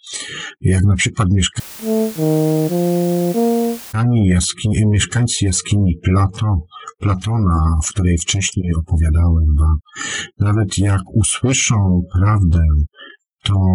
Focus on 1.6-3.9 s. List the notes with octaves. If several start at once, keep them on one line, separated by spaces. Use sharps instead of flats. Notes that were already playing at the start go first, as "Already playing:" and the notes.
A3
D#3
F3
A#3